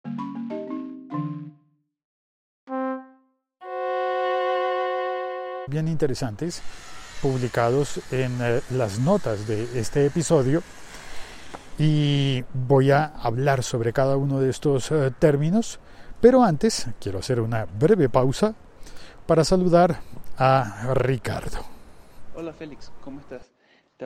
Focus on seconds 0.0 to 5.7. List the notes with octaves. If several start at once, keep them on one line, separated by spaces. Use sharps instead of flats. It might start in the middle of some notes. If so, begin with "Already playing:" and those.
D3 G3 A#3
C#4 B5 C#6
A#3
D#4 G4 D#5 A5
C4 D#4
D3 E3 D4 F5
C4
F#4 C5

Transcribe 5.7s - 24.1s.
bien interesantes publicados en eh, las notas de este episodio y voy a hablar sobre cada uno de estos eh, términos, pero antes quiero hacer una breve pausa para saludar a Ricardo. Hola Félix, ¿cómo estás? Te